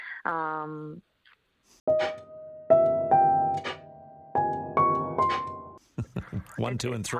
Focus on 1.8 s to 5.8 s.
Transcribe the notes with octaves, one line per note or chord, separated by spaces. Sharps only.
D#5
E5
G5
G#5
C#6
C6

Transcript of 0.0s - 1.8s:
Um,